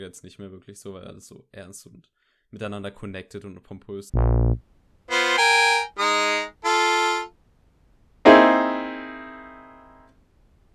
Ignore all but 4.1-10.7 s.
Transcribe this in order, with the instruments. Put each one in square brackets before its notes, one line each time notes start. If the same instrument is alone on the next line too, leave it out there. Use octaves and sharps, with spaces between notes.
[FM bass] A#1
[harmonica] B3 F4 C5
A#4 G5 G#5
G#3 D#4 D#6
F4 A4
[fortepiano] A#3 C4 D#4 E4 G#4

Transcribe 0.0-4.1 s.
jetzt nicht mehr wirklich so, weil alles so ernst und miteinander connected und pompös